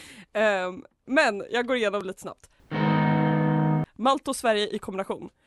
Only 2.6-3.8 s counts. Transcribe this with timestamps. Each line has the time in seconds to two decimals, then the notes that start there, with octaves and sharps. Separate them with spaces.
2.71 D#3 G#3 B3 D#4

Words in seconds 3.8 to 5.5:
Malta och Sverige i kombination.